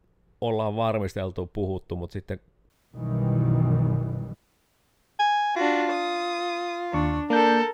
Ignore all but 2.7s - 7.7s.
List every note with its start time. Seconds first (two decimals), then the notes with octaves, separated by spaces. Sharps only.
2.93 B1 F#2 B2 D#3 E3 G3
5.20 G#5
5.56 D4 F4 F#4
5.92 D#6
6.93 D#2 D4 C#6
7.30 A#3 D4 A4 A#4 G6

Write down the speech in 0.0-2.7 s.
ollaan varmisteltu, puhuttu, mutta sitten